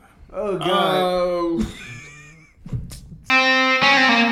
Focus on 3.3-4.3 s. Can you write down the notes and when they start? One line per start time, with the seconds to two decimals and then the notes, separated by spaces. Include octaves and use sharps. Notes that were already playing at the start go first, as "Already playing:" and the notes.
Already playing: C4
3.83 C#4
3.97 C4
4.09 A#3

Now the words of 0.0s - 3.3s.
Oh god.